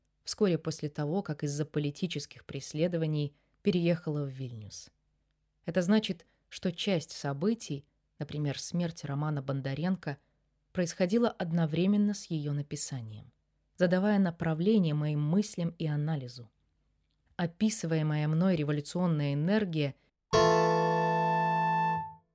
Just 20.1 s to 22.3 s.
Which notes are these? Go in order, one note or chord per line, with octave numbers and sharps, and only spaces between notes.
E3 A3 F4 A5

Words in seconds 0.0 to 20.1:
вскоре после того, как из-за политических преследований переехала в Вильнюс. Это значит, что часть событий, например, смерть Романа Бондаренко, происходила одновременно с ее написанием, задавая направление моим мыслям и анализу описываемая мной революционная энергия